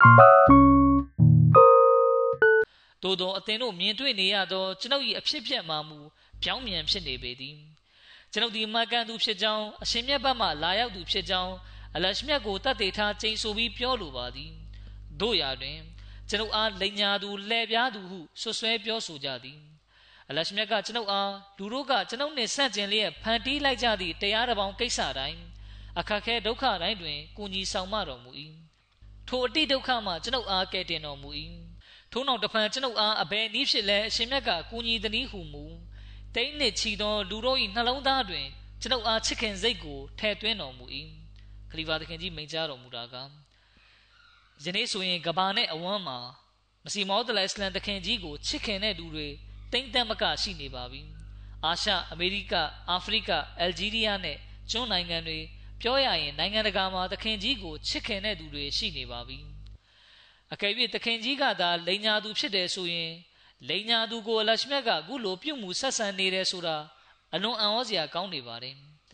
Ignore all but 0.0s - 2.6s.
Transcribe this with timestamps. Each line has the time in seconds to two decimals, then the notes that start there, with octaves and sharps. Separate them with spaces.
0.01 A#2 C6 C#6 F6
0.18 C#5 E5 F#5 D#6 E6 F#6
0.48 C2 C#4 C#6
1.19 F2 A#2 D#3
1.55 A#4 C5 D#6
2.42 A4 F#6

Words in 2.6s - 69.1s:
သို့သောအသင်တို့မြင်တွေ့နေရသောကျွန်ုပ်၏အဖြစ်ပြက်မှမူပြောင်းပြန်ဖြစ်နေပေသည်ကျွန်ုပ်ဒီမှကန်သူဖြစ်ကြောင်းအရှင်မြတ်ဘက်မှလာရောက်သူဖြစ်ကြောင်းအလရှမြတ်ကိုတတ်သိထားချိန်ဆိုပြီးပြောလိုပါသည်တို့ရာတွင်ကျွန်ုပ်အားလိန်ညာသူလှည့်ပြားသူဟုဆွဆွဲပြောဆိုကြသည်အလရှမြတ်ကကျွန်ုပ်အားလူတို့ကကျွန်ုပ်နှင့်ဆန့်ကျင်လျက်ဖန်တီးလိုက်ကြသည့်တရားတစ်ပေါင်းကိစ္စတိုင်းအခက်ခဲဒုက္ခတိုင်းတွင်ကိုကြီးဆောင်မတော်မူ၏ထိုအတိဒုက္ခမှကျွန်ုပ်အားကယ်တင်တော်မူ၏ထို့နောက်တဖန်ကျွန်ုပ်အားအဘယ်နည်းဖြစ်လဲအရှင်မြတ်ကကိုကြီးသည်ဟုမူတိမ့်နှင့်ချီသောလူတို့၏နှလုံးသားတွင်ကျွန်ုပ်အားချစ်ခင်စိတ်ကိုထည့်သွင်းတော်မူ၏ခလီဖာသခင်ကြီးမိန့်ကြားတော်မူတာကယနေ့ဆိုရင်ကဘာနဲ့အဝမ်းမှာမစီမောဒလအစ္စလမ်သခင်ကြီးကိုချစ်ခင်တဲ့လူတွေတိမ့်တမ်းမကရှိနေပါပြီအာရှအမေရိကအာဖရိကအယ်ဂျီးရီးယားနဲ့ကျွန်းနိုင်ငံတွေပြောရရင်နိုင်ငံတကာမှာသခင်ကြီးကိုချစ်ခင်တဲ့သူတွေရှိနေပါပြီအကယ်၍သခင်ကြီးကသာလိန်ညာသူဖြစ်တယ်ဆိုရင်လိန်ညာသူကိုအလရှမြတ်ကအခုလိုပြုမှုဆက်ဆံနေတယ်ဆိုတာအလွန်အံ့ဩစရာကောင်းနေပါတယ်